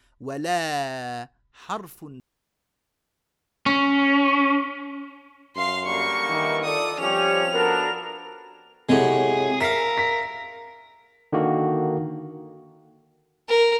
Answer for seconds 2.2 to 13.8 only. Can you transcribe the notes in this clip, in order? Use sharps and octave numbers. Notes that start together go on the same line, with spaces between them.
C#4
F#2 F5 C6
D3 G3 A#3 C#6
D#3 E3
F4 A4 D5 D#6
F3 G3 C4 C#4 G4 F7
B3 D4 F#4 A4 A#4
A2 C3 F#3 G#3 G#4
A#4 E5 F5 B6 C7
B6
D3 D#3 A#3 F#4
A#4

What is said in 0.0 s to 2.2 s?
ولا حرف